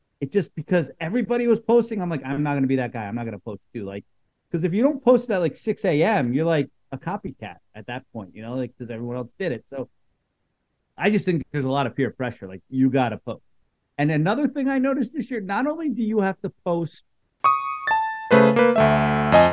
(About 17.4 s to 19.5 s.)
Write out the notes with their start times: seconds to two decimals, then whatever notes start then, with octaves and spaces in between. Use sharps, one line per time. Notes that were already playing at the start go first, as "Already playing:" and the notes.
17.44 C#6 D#6
17.87 A5 A6
18.31 C#3 A3 B4 C5
18.56 A#3 B4
18.76 D2 A3 E5
19.32 F2 D#5 G#5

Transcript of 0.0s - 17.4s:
It's just because everybody was posting. I'm like, I'm not going to be that guy. I'm not going to post too. Like, because if you don't post at like 6 a.m., you're like a copycat at that point, you know, like because everyone else did it. So I just think there's a lot of peer pressure. Like, you got to post. And another thing I noticed this year, not only do you have to post